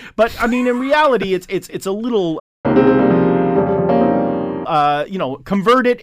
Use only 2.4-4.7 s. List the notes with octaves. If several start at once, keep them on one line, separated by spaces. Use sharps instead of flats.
C#2 C3 D#3 A#3 C#4
G#3 C4
G#3 C4
G3 A#3
F3
F2 C#3 F3 G3
G3
F3
A#3 C#4
C4 D#4
G3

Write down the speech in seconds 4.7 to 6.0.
Uh, you know, convert it.